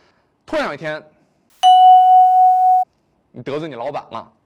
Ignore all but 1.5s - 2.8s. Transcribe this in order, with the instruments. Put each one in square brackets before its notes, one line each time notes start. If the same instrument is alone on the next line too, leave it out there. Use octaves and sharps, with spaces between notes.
[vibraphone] F#5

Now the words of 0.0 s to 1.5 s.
突然有一天，